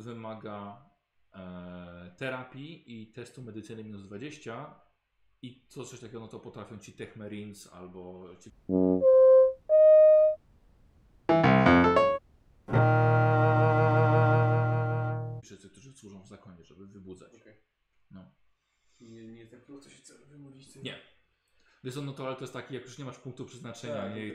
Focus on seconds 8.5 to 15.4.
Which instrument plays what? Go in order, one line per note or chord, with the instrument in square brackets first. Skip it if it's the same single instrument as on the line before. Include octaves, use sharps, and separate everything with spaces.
[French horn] F#2
C5
D#5
[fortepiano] E3
C2
F2
A4
C#5
[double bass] A#2 D#3